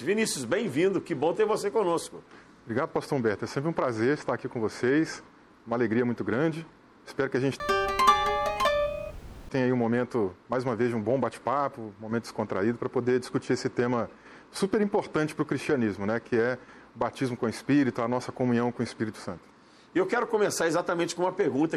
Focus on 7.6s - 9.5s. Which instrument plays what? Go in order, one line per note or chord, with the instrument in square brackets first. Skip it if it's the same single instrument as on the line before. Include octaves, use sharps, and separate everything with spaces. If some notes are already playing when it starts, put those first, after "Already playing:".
Already playing: [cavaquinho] D5
G4
G4
C6
G#4 D5 D6
G#4
D#5
C6
D5 D#5 D6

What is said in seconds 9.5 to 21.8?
tenha aí um momento, mais uma vez, um bom bate-papo, um momento descontraído, para poder discutir esse tema super importante para o cristianismo, né? que é o batismo com o Espírito, a nossa comunhão com o Espírito Santo. E eu quero começar exatamente com uma pergunta